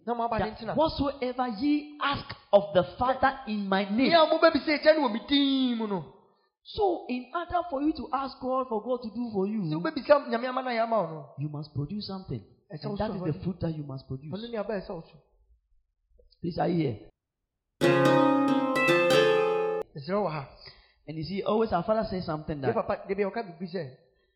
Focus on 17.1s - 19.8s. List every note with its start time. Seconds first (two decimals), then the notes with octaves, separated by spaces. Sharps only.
17.81 C#3 F3 C#4
18.05 D#4
18.48 C4
18.76 E5
18.88 F3 C5 A5
19.10 G#4 A4 C#5 G5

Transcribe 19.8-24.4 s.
Ɛsrɛ wɔ ha. And you see, always our father says something that papa de bia ɔka biribi sɛ